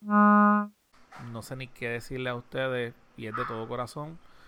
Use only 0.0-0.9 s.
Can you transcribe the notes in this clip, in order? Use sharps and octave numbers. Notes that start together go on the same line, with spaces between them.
G#3